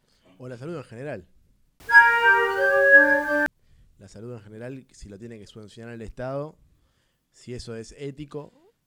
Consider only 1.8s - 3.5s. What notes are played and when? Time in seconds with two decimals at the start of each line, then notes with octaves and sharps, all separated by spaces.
1.88 A#4 G#6
2.23 G4 G6
2.46 F#6
2.57 C#5 G6
2.91 D4 G#6
2.99 G6
3.06 G#6
3.25 D4 G6